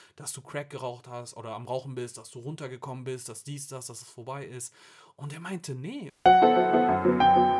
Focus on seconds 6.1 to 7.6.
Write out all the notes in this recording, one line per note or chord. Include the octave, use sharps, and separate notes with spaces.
F#3 F#5
B3 E4 A4 C5
F#3
B3 E4 A4 C5
F#2
F#3 B3
F#2 G5
F#3 B3